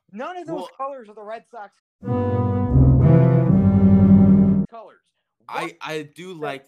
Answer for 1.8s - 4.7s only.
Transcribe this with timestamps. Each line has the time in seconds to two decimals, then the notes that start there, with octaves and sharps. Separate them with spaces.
2.03 G2 A#2 B3
2.68 F1 C#2
3.01 C3 E3 F3
3.50 G#1 F#2 G3